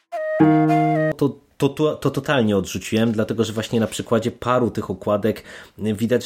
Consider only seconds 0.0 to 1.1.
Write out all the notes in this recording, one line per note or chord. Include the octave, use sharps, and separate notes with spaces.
F5
D#5
D#3 F5 G#5
F5
D#5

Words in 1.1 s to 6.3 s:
to to, to, to, totalnie odrzuciłem, dlatego że właśnie na przykładzie paru tych okładek widać,